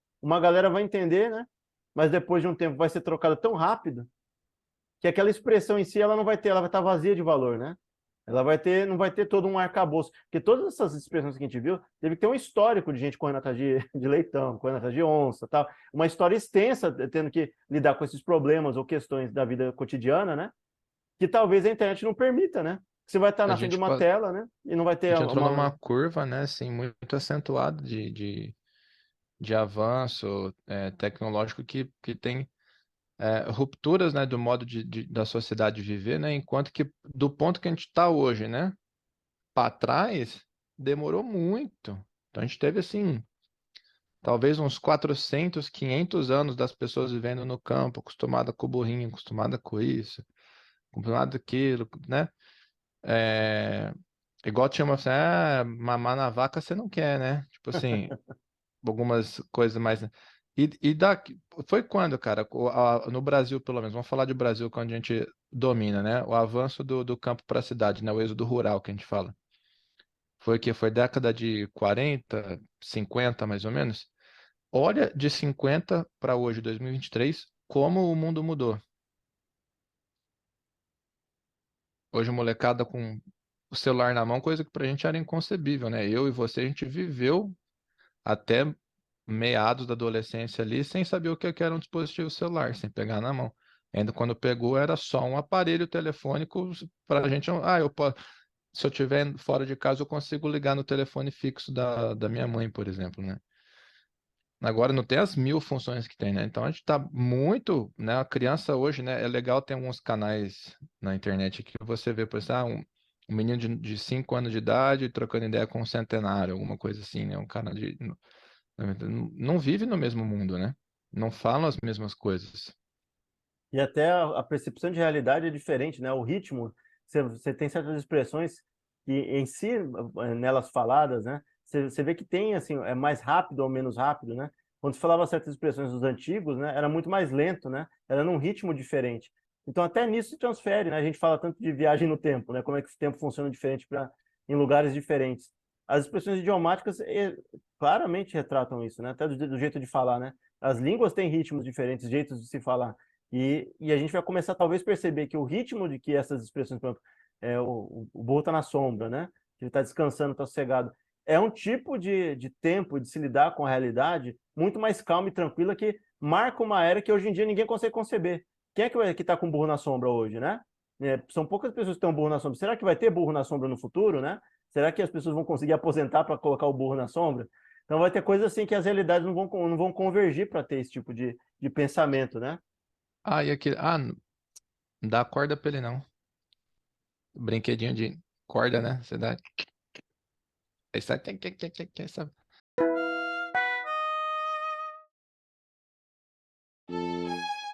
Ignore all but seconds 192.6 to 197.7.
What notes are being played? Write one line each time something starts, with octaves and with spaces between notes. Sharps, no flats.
E4 B4
F5
B4 F#5
D#5
F2 A4
G#5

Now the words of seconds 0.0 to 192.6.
Uma galera vai entender, né? Mas depois de um tempo vai ser trocada tão rápido que aquela expressão em si ela não vai ter, ela vai estar vazia de valor, né? Ela vai ter, não vai ter todo um arcabouço. Porque todas essas expressões que a gente viu, teve que ter um histórico de gente correndo atrás de, de leitão, correndo atrás de onça, tal. Uma história extensa, tendo que lidar com esses problemas ou questões da vida cotidiana, né? Que talvez a internet não permita, né? Você vai estar na frente de uma pode... tela, né? E não vai ter. A gente entrou uma... numa curva, né? Assim, muito acentuada de, de, de avanço é, tecnológico que, que tem é, rupturas, né? Do modo de, de, da sociedade viver, né? Enquanto que do ponto que a gente está hoje, né? Para trás, demorou muito. Então a gente teve assim. Talvez uns 400, 500 anos das pessoas vivendo no campo, acostumada com o burrinho, acostumada com isso, acostumada com aquilo, né? É, igual tinha uma assim, ah, mamar na vaca você não quer, né? Tipo assim, algumas coisas mais. E, e daqui, foi quando, cara? No Brasil, pelo menos, vamos falar de Brasil, quando a gente domina, né? O avanço do, do campo para a cidade, né? O êxodo rural que a gente fala. Foi que foi década de 40, 50, mais ou menos. Olha, de 50 para hoje, 2023, como o mundo mudou. Hoje, molecada com o celular na mão, coisa que pra gente era inconcebível, né? Eu e você, a gente viveu até meados da adolescência ali sem saber o que era um dispositivo celular, sem pegar na mão. Ainda quando pegou, era só um aparelho telefônico para a gente. Ah, eu posso. Se eu estiver fora de casa, eu consigo ligar no telefone fixo da, da minha mãe, por exemplo, né? Agora não tem as mil funções que tem, né? Então a gente está muito, né? A criança hoje, né? É legal ter alguns canais na internet que você vê, por exemplo, ah, um, um menino de 5 anos de idade trocando ideia com um centenário, alguma coisa assim, né? Um cara de. Não, não vive no mesmo mundo, né? Não falam as mesmas coisas. E até a, percepção de realidade é diferente, né? O ritmo, você, tem certas expressões que em si, nelas faladas, né? Você, você vê que tem, assim, é mais rápido ou menos rápido, né? Quando se falava certas expressões dos antigos, né? Era muito mais lento, né? Era num ritmo diferente. Então, até nisso se transfere, né? A gente fala tanto de viagem no tempo, né? Como é que o tempo funciona diferente para em lugares diferentes. As expressões idiomáticas eh, claramente retratam isso, né? Até do, do, jeito de falar, né? As línguas têm ritmos diferentes, jeitos de se falar. E, e a gente vai começar, talvez, perceber que o ritmo de que essas expressões, por exemplo, é, o, o burro está na sombra, né? Ele está descansando, está sossegado é um tipo de, de tempo de se lidar com a realidade muito mais calma e tranquila que marca uma era que hoje em dia ninguém consegue conceber. Quem é que está com burro na sombra hoje, né? É, são poucas pessoas que estão burro na sombra. Será que vai ter burro na sombra no futuro, né? Será que as pessoas vão conseguir aposentar para colocar o burro na sombra? Então vai ter coisas assim que as realidades não vão, não vão convergir para ter esse tipo de, de pensamento, né? Ah, e aquele. Ah, não dá corda para ele não. Brinquedinho de corda, né? Você dá que, sabe?